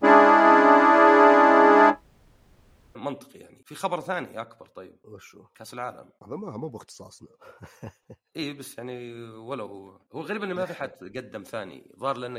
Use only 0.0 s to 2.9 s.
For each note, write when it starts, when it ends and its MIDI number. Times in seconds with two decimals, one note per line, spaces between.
0.03 1.89 56
0.03 1.89 61
0.03 1.89 62
0.03 1.89 64
0.03 1.89 68
0.03 1.89 74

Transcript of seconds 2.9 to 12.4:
منطقي يعني. في خبر ثاني أكبر طيب. وشو؟ كأس العالم. هذا ما مو باختصاصنا. إي بس يعني ولو هو غريب انه ما في حد قدم ثاني. ظهر لأنه